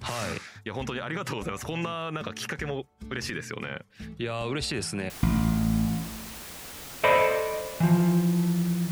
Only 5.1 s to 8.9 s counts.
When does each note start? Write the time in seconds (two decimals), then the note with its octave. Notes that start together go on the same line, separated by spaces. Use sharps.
5.23 A1
7.04 A4 C5 D5 D#5 B5
7.80 E3 F3